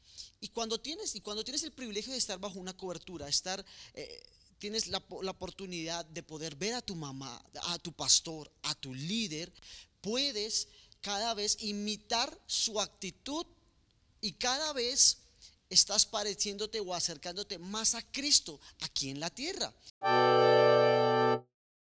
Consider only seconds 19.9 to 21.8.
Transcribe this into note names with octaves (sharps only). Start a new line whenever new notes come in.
B2 A4 D5 G5